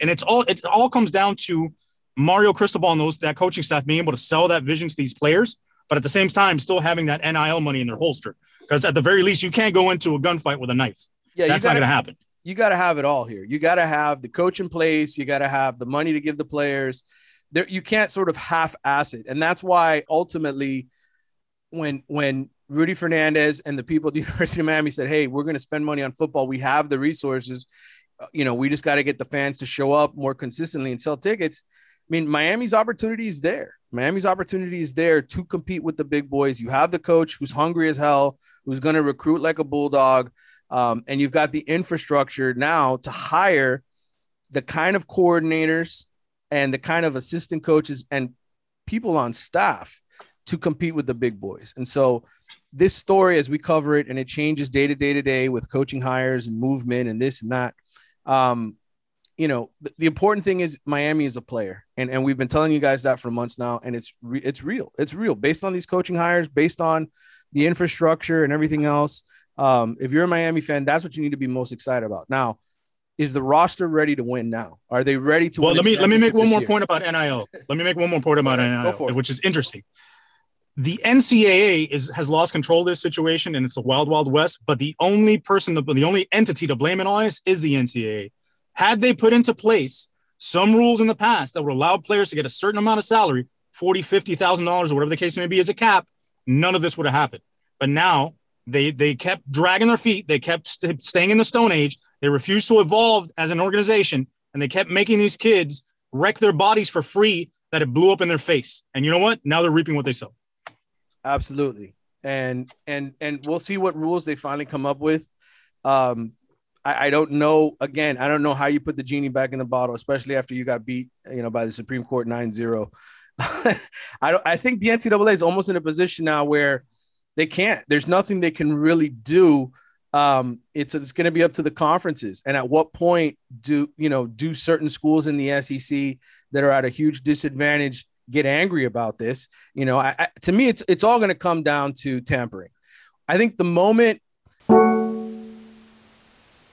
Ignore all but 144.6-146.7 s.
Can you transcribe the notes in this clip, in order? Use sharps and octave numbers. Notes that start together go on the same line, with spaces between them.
A3 F#4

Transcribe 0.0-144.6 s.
And it's all it all comes down to Mario Cristobal and those that coaching staff being able to sell that vision to these players, but at the same time still having that NIL money in their holster. Because at the very least, you can't go into a gunfight with a knife. Yeah, that's gotta, not going to happen. You got to have it all here. You got to have the coach in place. You got to have the money to give the players. There, you can't sort of half-ass it, and that's why ultimately, when when Rudy Fernandez and the people at the University of Miami said, "Hey, we're going to spend money on football. We have the resources. Uh, you know, we just got to get the fans to show up more consistently and sell tickets." I mean, Miami's opportunity is there. Miami's opportunity is there to compete with the big boys. You have the coach who's hungry as hell, who's going to recruit like a bulldog, um, and you've got the infrastructure now to hire the kind of coordinators and the kind of assistant coaches and people on staff to compete with the big boys. And so, this story, as we cover it, and it changes day to day to day with coaching hires and movement and this and that. Um, you know, the, the, important thing is Miami is a player, and and we've been telling you guys that for months now, and it's re- it's real. It's real based on these coaching hires, based on the infrastructure and everything else. Um, if you're a Miami fan, that's what you need to be most excited about. Now, is the roster ready to win now? Are they ready to? Well, let me let me make one more year? point about NIL. let me make one more point about NIL, which is interesting. The NCAA is has lost control of this situation, and it's a wild, wild west. But the only person, the only entity to blame it on is, is the NCAA had they put into place some rules in the past that would allow players to get a certain amount of salary, forty, fifty thousand dollars, or whatever the case may be, as a cap, none of this would have happened. But now they they kept dragging their feet. They kept st- staying in the Stone Age. They refused to evolve as an organization, and they kept making these kids wreck their bodies for free. That it blew up in their face. And you know what? Now they're reaping what they sow. Absolutely. And and and we'll see what rules they finally come up with. Um, I, I don't know. Again, I don't know how you put the genie back in the bottle, especially after you got beat, you know, by the Supreme Court 9-0. I don't. I think the NCAA is almost in a position now where they can't. There's nothing they can really do. Um, it's it's going to be up to the conferences, and at what point do you know do certain schools in the SEC that are at a huge disadvantage get angry about this? You know, I, I, to me, it's it's all going to come down to tampering. I think the moment